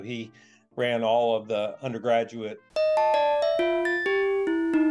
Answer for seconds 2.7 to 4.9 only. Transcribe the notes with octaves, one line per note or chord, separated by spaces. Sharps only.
D#5
A5
D5
E5
F4
A6
G4
E4
D#4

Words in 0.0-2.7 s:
he ran all of the undergraduate